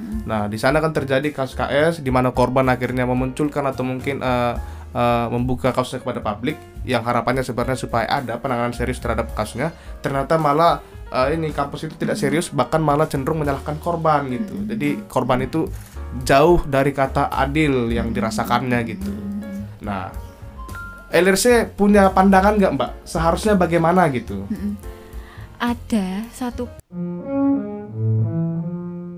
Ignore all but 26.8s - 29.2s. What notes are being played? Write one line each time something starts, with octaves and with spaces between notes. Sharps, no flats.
F3
C#4
G#3
A2
E3
F3